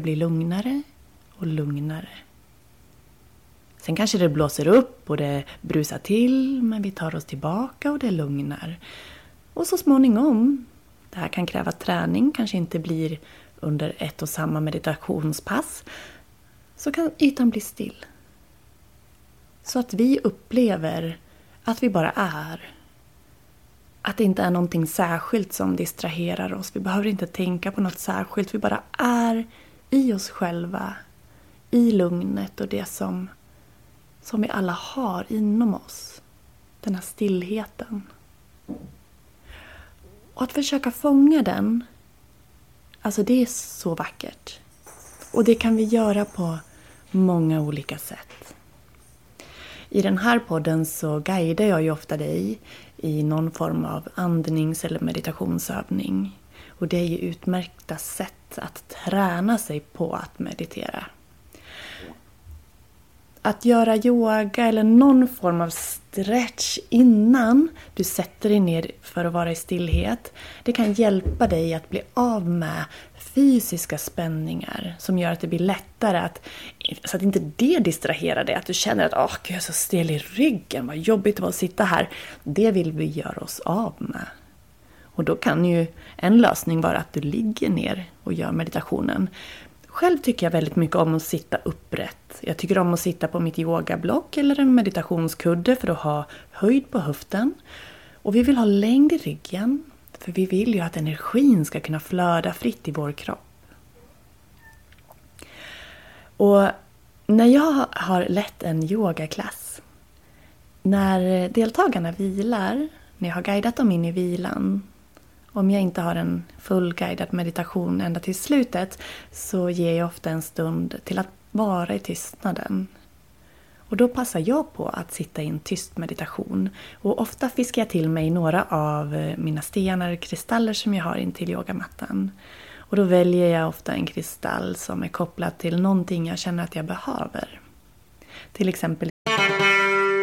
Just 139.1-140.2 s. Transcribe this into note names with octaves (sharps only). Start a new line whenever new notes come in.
A3
G3
G3
G3